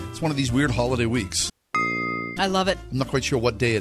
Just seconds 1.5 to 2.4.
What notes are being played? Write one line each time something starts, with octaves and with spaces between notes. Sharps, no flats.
A#1 D#6 C7